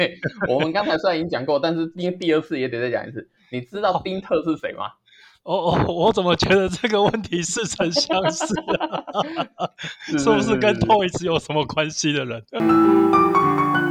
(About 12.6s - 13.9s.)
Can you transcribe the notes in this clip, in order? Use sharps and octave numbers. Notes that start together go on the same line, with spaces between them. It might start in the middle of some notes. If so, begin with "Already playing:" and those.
Already playing: A2 E3
E6
G3
F2 D6
C#6
D3
C#6
F3 F#6